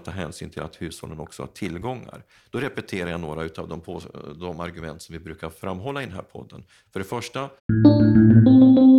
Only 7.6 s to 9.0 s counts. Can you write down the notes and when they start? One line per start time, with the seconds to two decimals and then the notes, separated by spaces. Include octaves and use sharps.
7.69 A2
7.85 D4
8.00 A2
8.15 A2
8.30 A#2
8.46 C4
8.62 C4
8.77 C4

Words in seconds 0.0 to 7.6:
att ta hänsyn till att hushållen också har tillgångar. Då repeterar jag några av de, på, de argument som vi brukar framhålla i den här podden. För det första